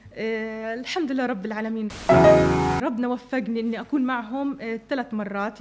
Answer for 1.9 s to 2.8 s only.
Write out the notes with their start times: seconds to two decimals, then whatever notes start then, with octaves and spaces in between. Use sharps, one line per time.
2.09 E2 C#3 F#3 E5
2.24 D#5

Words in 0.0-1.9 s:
آه الحمد لله رب العالمين.